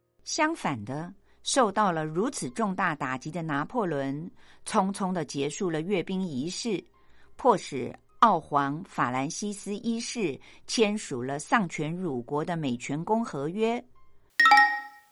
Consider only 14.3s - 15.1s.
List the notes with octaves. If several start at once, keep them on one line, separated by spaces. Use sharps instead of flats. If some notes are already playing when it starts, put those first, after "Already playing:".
A#6
E6
G#5
A#6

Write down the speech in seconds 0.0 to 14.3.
相反的，受到了如此重大打击的拿破仑，匆匆的结束了阅兵仪式，迫使奥皇法兰西斯一世签署了丧权辱国的美泉宫合约。